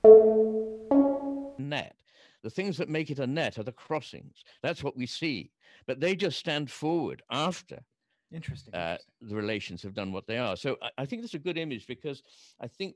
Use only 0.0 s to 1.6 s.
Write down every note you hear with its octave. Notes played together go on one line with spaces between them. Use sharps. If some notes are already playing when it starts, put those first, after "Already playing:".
A3
C#4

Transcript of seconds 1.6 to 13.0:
net. The things that make it a net are the crossings. That's what we see. But they just stand forward after Interesting. Uh, the relations have done what they are. So I, I think that's a good image because I think